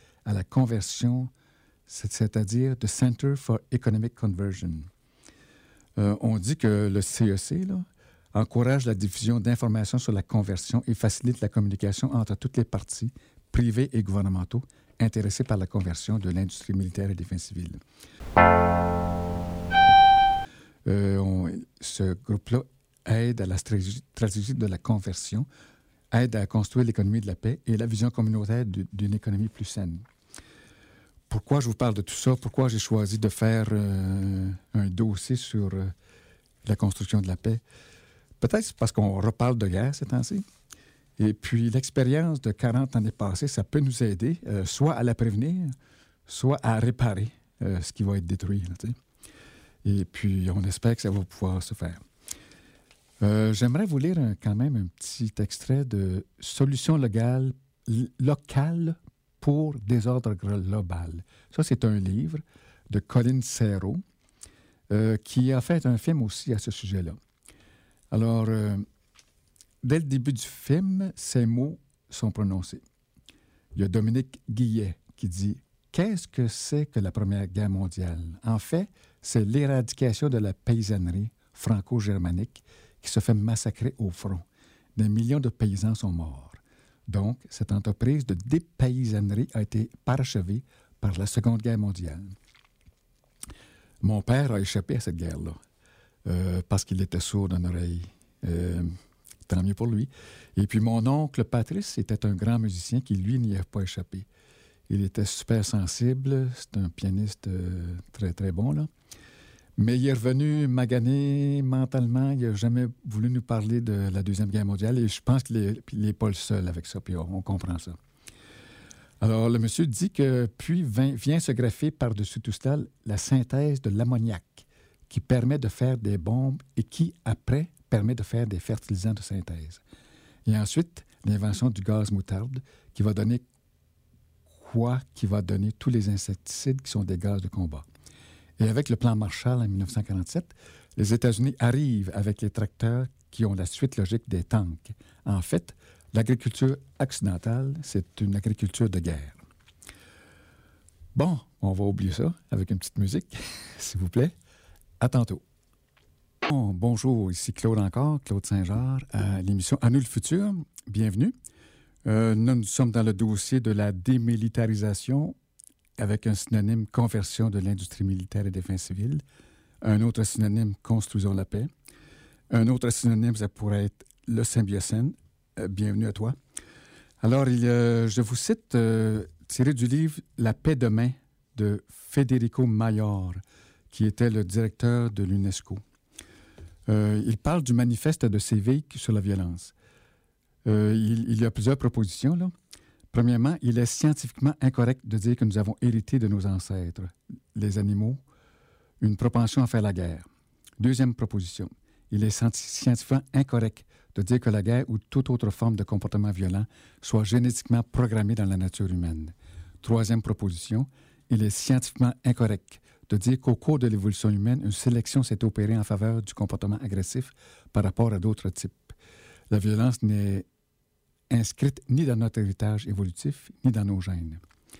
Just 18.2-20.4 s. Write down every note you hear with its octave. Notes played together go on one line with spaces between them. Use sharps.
F2 A3 F4
G5